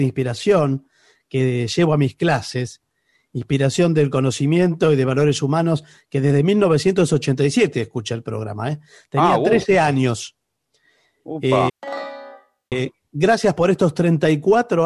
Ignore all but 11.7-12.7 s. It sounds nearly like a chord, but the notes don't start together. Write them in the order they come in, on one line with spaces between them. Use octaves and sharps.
C#4 B3 G4 D#5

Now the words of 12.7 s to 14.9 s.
Eh, gracias por estos 34